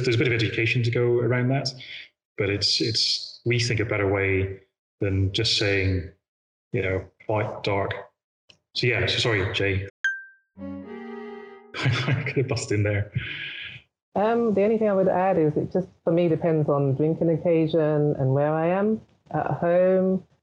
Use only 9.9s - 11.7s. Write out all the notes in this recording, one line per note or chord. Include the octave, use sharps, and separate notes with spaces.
G6
F#2 G3 C#4
A#3 G4 G#4